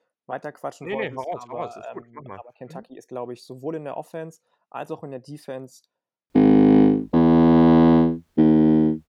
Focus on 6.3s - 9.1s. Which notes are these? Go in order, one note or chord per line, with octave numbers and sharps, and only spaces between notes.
G#1
E2
D#2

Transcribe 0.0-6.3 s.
weiter quatschen nee, wolltest. Nee, raus, aber, raus, ähm, aber Kentucky mhm. ist, glaube ich, sowohl in der Offense als auch in der Defense